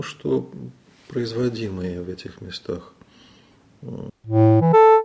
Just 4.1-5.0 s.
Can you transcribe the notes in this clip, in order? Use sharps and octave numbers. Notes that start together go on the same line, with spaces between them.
A2
E3
A4